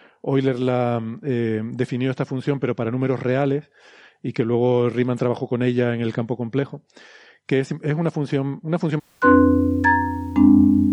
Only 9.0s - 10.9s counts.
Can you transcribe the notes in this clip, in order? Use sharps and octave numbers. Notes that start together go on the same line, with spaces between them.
F2 C4 D4 B4 C6 F#6
A#5 G#6 A6
F#2 G#3 C4 D4